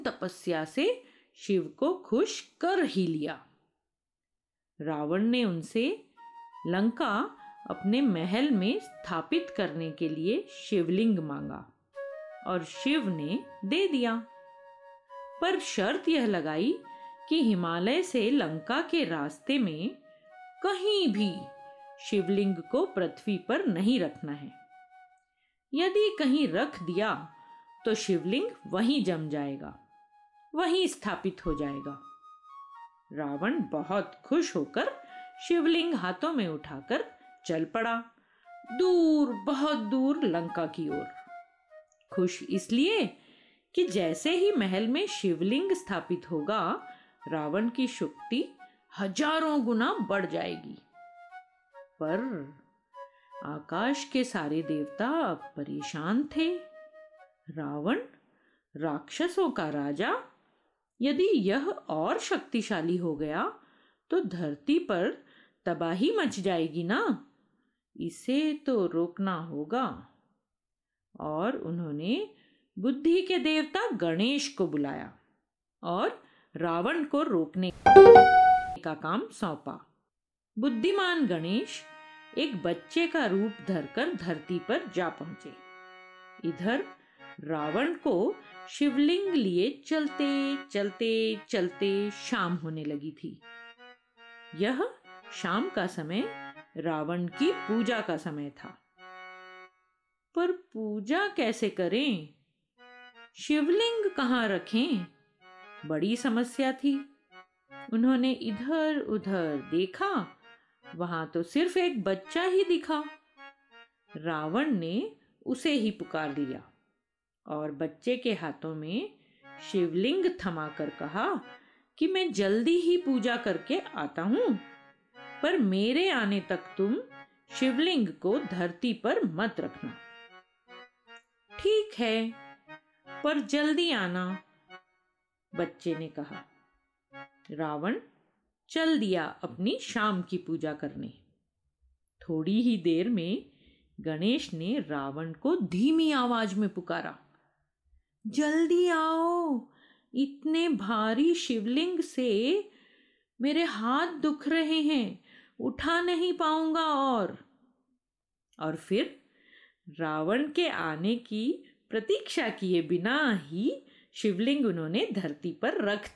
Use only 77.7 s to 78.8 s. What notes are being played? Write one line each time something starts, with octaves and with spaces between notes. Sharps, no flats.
G5
G4
A#4
F#5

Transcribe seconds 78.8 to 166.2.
का काम सौंपा। बुद्धिमान गणेश एक बच्चे का रूप धरकर धरती पर जा पहुँचे। इधर रावण को शिवलिंग लिए चलते चलते चलते शाम होने लगी थी। यह शाम का समय रावण की पूजा का समय था। पर पूजा कैसे करें? शिवलिंग कहाँ रखें? बड़ी समस्या थी। उन्होंने इधर उधर देखा, वहाँ तो सिर्फ़ एक बच्चा ही दिखा। रावण ने उसे ही पुकार लिया। और बच्चे के हाथों में शिवलिंग थमाकर कहा कि मैं जल्दी ही पूजा करके आता हूँ। पर मेरे आने तक तुम शिवलिंग को धरती पर मत रखना। ठीक है, पर जल्दी आना, बच्चे ने कहा। रावण चल दिया अपनी शाम की पूजा करने। थोड़ी ही देर में गणेश ने रावण को धीमी आवाज़ में पुकारा। जल्दी आओ। इतने भारी शिवलिंग से मेरे हाथ दुख रहे हैं। उठा नहीं पाऊँगा और। और फिर रावण के आने की प्रतीक्षा किए बिना ही शिवलिंग उन्होंने धरती पर रख